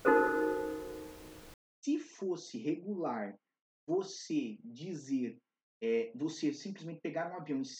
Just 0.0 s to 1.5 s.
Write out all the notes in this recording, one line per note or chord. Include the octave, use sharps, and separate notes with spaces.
D#4 F#4 A4 A#4 C5